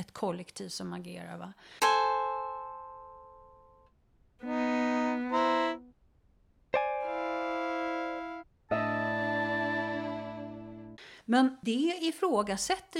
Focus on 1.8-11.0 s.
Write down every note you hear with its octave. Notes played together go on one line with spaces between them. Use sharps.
A4 C5 G#5
B3 D#4
E4 C5 A#5
C5 D5 G#5
E4 F5
A2 D4 E4 D#5 E5 A5